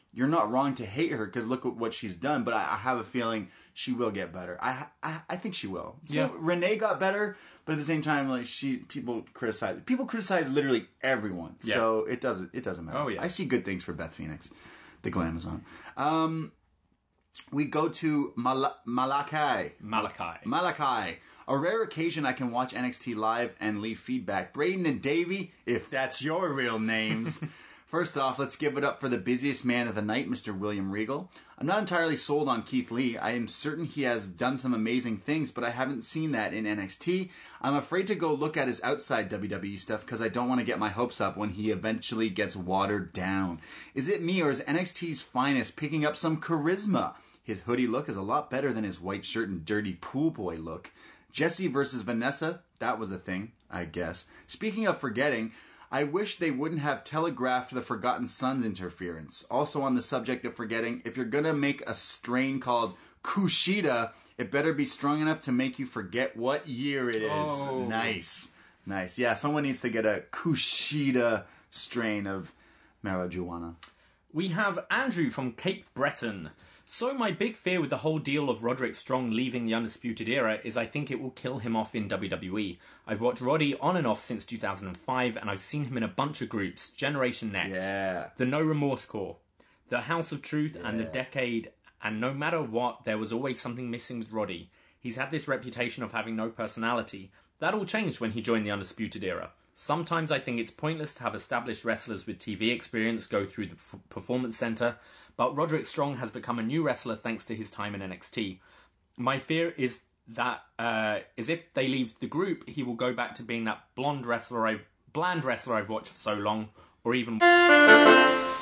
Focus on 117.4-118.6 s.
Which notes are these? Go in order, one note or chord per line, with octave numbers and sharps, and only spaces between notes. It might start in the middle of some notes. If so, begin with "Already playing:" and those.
Already playing: F4
D4
F3 A3 D4
F3 A3 C4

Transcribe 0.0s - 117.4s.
you're not wrong to hate her because look at what she's done. But I, I have a feeling she will get better. I I, I think she will. So Yeah. Renee got better, but at the same time, like she people criticize people criticize literally everyone. Yeah. So it doesn't it doesn't matter. Oh, yeah. I see good things for Beth Phoenix, the Glamazon. Um, we go to Mal- Malachi. Malachi. Malachi. A rare occasion I can watch NXT live and leave feedback. Braden and Davie, if that's your real names, First off, let's give it up for the busiest man of the night, Mr. William Regal. I'm not entirely sold on Keith Lee. I am certain he has done some amazing things, but I haven't seen that in NXT. I'm afraid to go look at his outside WWE stuff because I don't want to get my hopes up when he eventually gets watered down. Is it me or is NXT's finest picking up some charisma? His hoodie look is a lot better than his white shirt and dirty pool boy look. Jesse versus Vanessa, that was a thing, I guess. Speaking of forgetting, I wish they wouldn't have telegraphed the Forgotten Sons interference. Also on the subject of forgetting, if you're gonna make a strain called Kushida, it better be strong enough to make you forget what year it is. Oh. Nice. Nice. Yeah, someone needs to get a Kushida strain of marijuana. We have Andrew from Cape Breton. So my big fear with the whole deal of Roderick Strong leaving the Undisputed Era is I think it will kill him off in WWE. I've watched Roddy on and off since 2005 and I've seen him in a bunch of groups, Generation Next, Yeah. the No Remorse Corps, the House of Truth and the Decade, and no matter what, there was always something missing with Roddy. He's had this reputation of having no personality. That all changed when he joined the Undisputed Era. Sometimes I think it's pointless to have established wrestlers with TV experience go through the Performance Center, but Roderick Strong has become a new wrestler thanks to his time in NXT. My fear is that uh, is if they leave the group, he will go back to being that blonde wrestler I've bland wrestler I've watched for so long, or even